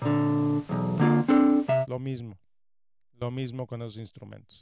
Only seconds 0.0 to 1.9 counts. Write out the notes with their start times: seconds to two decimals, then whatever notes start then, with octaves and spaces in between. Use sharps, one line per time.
0.02 A#2 D3
0.69 B1 E2
0.99 D3 A#3 F4
1.28 C4 D4 A4
1.68 C3 E5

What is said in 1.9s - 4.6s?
Lo mismo. Lo mismo con esos instrumentos.